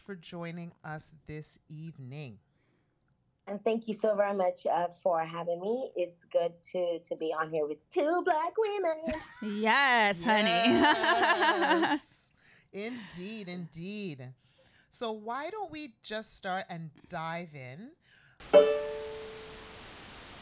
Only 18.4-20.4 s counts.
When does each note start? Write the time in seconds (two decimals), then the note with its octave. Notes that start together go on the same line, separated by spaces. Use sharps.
18.53 A4 D5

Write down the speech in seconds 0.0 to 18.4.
for joining us this evening. And thank you so very much uh, for having me. It's good to to be on here with two black women. Yes, honey. Yes. indeed, indeed. So, why don't we just start and dive in?